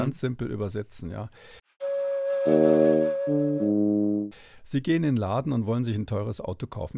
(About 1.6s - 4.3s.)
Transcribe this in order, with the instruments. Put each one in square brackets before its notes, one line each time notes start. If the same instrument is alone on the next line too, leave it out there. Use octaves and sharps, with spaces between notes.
[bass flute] C#5
[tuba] D#2
D3
G#2